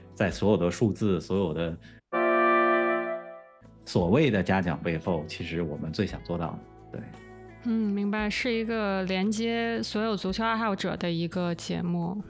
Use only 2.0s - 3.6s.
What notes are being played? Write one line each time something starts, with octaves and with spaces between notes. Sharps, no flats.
F3 A#3 F4 G4 D5 E5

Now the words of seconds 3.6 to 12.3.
所谓的嘉奖背后，其实我们最想做到的。对，嗯，明白，是一个连接所有足球爱好者的一个节目。